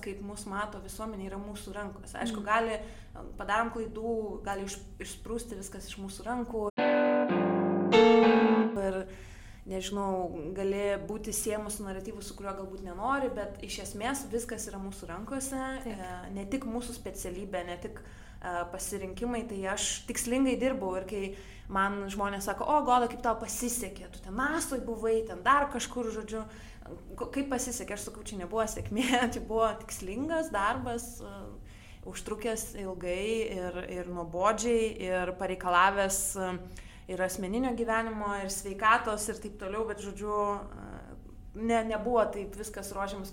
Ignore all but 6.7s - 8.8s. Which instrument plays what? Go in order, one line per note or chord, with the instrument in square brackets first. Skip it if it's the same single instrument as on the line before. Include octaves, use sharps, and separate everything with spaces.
[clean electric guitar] B3 D4
G2 F3
[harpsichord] A#3 A4 F#5
[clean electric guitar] A3 B4 G#5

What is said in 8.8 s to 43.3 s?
ir nežinau, gali būti siejamas su naratyvu, su kuriuo galbūt nenori, bet iš esmės viskas yra mūsų rankose, Taip. E, ne tik mūsų specialybė, ne tik e, pasirinkimai, tai aš tikslingai dirbau ir kai man žmonės sako, o goda, kaip tau pasisekė, tu ten nasoj buvai, ten dar kažkur, žodžiu, kaip pasisekė, aš sakau, čia nebuvo sėkmė, tai buvo tikslingas darbas, e, užtrukęs ilgai ir, ir nuobodžiai ir pareikalavęs uh, ir asmeninio gyvenimo, ir sveikatos, ir taip toliau, bet žodžiu, ne, nebuvo taip viskas rožiamis